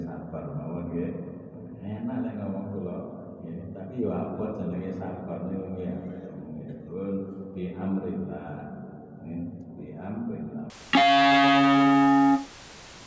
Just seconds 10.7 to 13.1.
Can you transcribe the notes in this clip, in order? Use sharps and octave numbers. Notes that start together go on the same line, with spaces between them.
C#4 F5